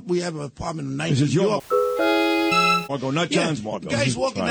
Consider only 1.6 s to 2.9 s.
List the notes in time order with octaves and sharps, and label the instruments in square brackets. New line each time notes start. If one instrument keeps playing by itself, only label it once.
[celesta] G#4 B4 E6
[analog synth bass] E4 [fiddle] G#4 [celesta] C#5 E5 F6
[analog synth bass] F3 [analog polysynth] E6